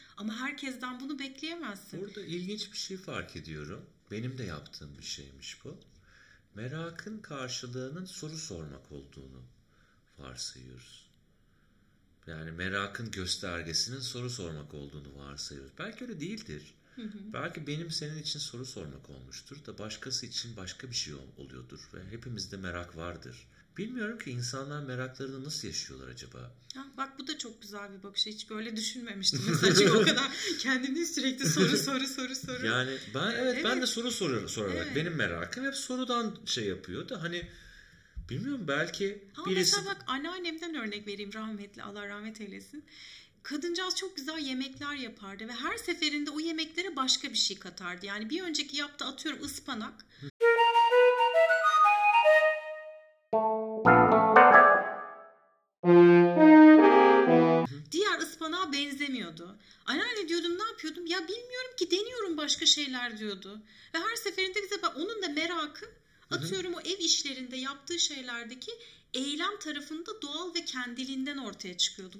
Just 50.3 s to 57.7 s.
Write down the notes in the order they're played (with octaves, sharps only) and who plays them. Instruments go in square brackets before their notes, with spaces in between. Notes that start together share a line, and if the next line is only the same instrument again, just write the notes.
[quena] A#4
A#5
A#5
B4
A#5
E5
F#6
D#6
G#5
A#5
D#5
[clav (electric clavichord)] A3
A#1 B3 A4 F5
A3 C#4
B3 A4 A#4 C5 D5 F#5
G#4 D5 E5 G5 G#5
[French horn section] F3
D#4
A#3 C4 G4 G#4
E3 B3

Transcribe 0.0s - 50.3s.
ama herkesten bunu bekleyemezsin. Burada ilginç bir şey fark ediyorum. Benim de yaptığım bir şeymiş bu. Merakın karşılığının soru sormak olduğunu varsayıyoruz. Yani merakın göstergesinin soru sormak olduğunu varsayıyoruz. Belki öyle değildir. Belki benim senin için soru sormak olmuştur da başkası için başka bir şey ol- oluyordur ve hepimizde merak vardır. Bilmiyorum ki insanlar meraklarını nasıl yaşıyorlar acaba? Ha, bak bu da çok güzel bir bakış. Hiç böyle düşünmemiştim. Mesela çünkü o kadar kendini sürekli soru soru soru soru. Yani ben evet, ben de Evet. soru soruyorum sorarak. Evet. Benim merakım hep sorudan şey yapıyor da hani bilmiyorum belki Ama birisi mesela bak anneannemden örnek vereyim rahmetli Allah rahmet eylesin. Kadıncağız çok güzel yemekler yapardı ve her seferinde o yemeklere başka bir şey katardı. Yani bir önceki yaptığı atıyorum ıspanak